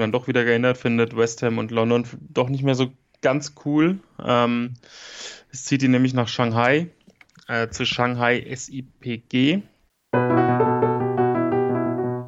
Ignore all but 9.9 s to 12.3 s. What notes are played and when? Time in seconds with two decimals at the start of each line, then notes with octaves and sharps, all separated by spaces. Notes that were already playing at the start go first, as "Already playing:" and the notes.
10.13 B2 B4
10.30 B2 E4
10.37 F#4
10.48 B2
10.60 A4
10.66 B2
10.82 B2 A4
11.00 B2 G4
11.17 B2 F#4
11.35 B2 E4
11.52 B2 G4
11.69 B2
11.75 E4
11.86 B2
11.98 F#4
12.03 B2